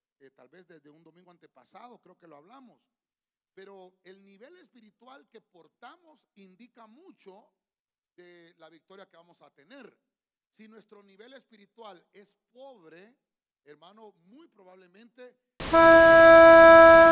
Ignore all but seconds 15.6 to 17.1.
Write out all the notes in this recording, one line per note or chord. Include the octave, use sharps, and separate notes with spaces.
E4